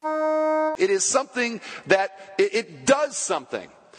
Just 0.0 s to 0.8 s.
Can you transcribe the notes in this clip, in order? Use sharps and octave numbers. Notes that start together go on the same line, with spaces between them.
D#4